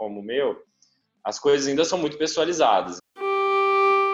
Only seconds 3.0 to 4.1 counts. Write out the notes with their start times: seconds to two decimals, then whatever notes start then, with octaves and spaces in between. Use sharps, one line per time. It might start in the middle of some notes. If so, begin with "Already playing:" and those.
3.19 G4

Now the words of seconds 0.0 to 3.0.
como o meu, as coisas ainda são muito pessoalizadas.